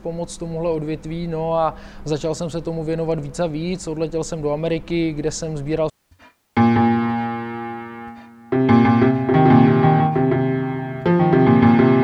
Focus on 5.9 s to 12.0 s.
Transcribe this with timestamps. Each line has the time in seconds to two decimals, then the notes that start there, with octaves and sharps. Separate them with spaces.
6.57 A#2
6.76 A#2
8.52 C3
8.69 A#2
8.85 A#2
9.01 C3
9.29 C3
9.34 D#3
9.46 C3
9.50 A#2
9.67 C3
9.83 D#3
9.99 D#3
10.15 C3
10.31 C3
11.06 F3
11.19 D#3
11.33 C3
11.46 A#2
11.62 A#2
11.79 C3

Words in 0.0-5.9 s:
pomoct tomuhle odvětví, no a začal jsem se tomu věnovat víc a víc. Odletěl jsem do Ameriky, kde jsem sbíral